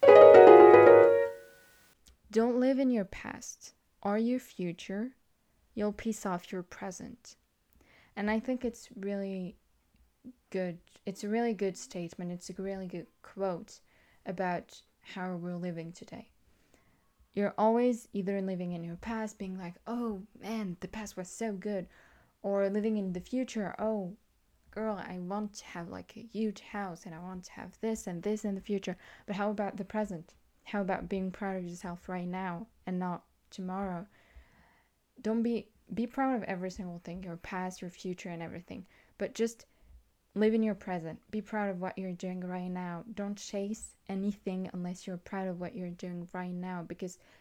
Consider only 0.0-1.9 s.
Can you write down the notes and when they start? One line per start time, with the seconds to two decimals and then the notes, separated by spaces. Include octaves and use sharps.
0.03 C#5
0.08 G#4 B4
0.15 D#5
0.21 A#4 C#5
0.34 F#4 A#4
0.47 F4 G#4
0.60 F4 G#4
0.73 G#4 B4
0.86 A#4 C#5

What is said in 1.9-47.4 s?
Don't live in your past or your future, you'll piece off your present. And I think it's really good. It's a really good statement. It's a really good quote about how we're living today. You're always either living in your past, being like, oh man, the past was so good, or living in the future, oh girl, I want to have like a huge house and I want to have this and this in the future. But how about the present? How about being proud of yourself right now and not tomorrow? Don't be be proud of every single thing, your past, your future and everything. But just live in your present. Be proud of what you're doing right now. Don't chase anything unless you're proud of what you're doing right now because